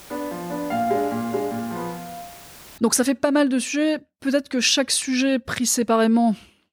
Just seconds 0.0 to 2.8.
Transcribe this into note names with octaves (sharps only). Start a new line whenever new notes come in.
B3 D4
F3
B3 D4
A#2 F5
G#3 D4
A#2
G#3 D4
A#2
F3 B3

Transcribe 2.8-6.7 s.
Donc ça fait pas mal de sujets. Peut-être que chaque sujet pris séparément